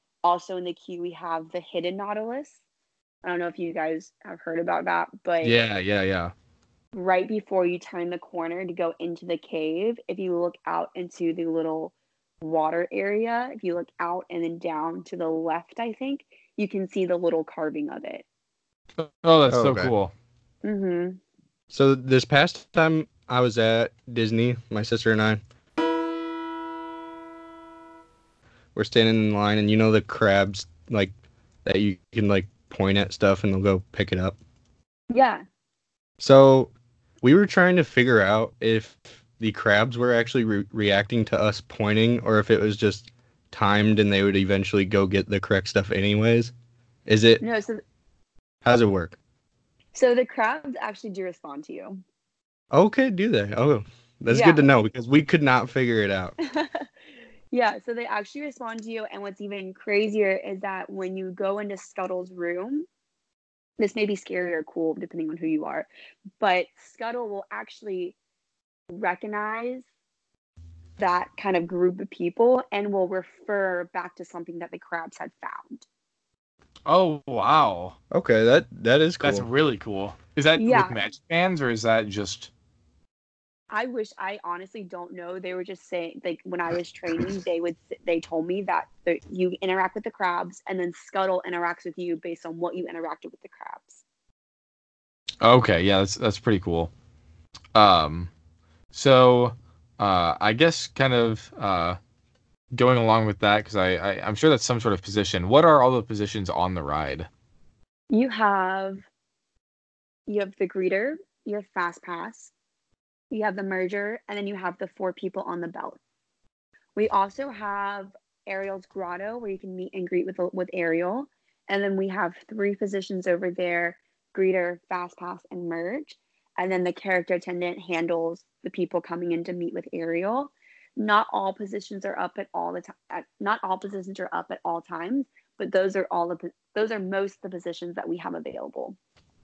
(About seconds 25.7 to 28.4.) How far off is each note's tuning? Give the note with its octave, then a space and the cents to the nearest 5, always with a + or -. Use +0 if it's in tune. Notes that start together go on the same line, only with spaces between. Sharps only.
E4 +0 B4 -35